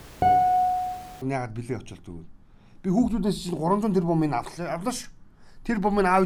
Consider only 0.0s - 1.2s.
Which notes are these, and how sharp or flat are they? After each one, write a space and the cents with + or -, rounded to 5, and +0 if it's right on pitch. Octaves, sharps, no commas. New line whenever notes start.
F#5 -15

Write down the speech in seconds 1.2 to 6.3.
нь яагаад бэлэг авч болдог вэ? Би хүүхдүүдээс чинь 300 тэрбумыг авлаа шүү. Тэр бомыг аав